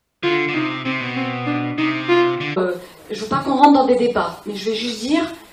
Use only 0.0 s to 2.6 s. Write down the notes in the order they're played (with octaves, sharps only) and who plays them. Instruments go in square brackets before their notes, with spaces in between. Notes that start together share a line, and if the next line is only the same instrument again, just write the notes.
[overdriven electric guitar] D3 [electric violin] F4
[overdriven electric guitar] D3
[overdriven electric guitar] C3 [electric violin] D#4
[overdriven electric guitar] C3 [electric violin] C4
[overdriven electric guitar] B2
[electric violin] C4
D4
[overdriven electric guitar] C3 [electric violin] D#4
[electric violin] F4
[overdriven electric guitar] D3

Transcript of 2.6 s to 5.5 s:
Euh, je veux pas qu'on rentre dans des débats, mais je vais juste dire